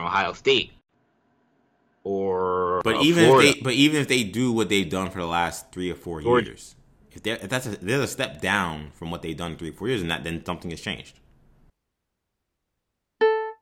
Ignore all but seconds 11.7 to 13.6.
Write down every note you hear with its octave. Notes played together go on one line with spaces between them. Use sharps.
A4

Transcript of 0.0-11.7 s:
Ohio State. Or but uh, even Florida. if they but even if they do what they've done for the last three or four Georgia. years, if, they're, if that's a, there's a step down from what they've done three or four years, and that then something has changed